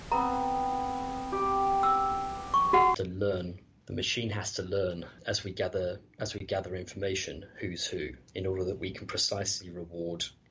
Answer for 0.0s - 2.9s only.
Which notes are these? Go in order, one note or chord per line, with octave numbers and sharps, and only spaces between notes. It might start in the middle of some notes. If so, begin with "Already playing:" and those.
B3 C4 A#5
G4
E6
C#6
F#4 F#5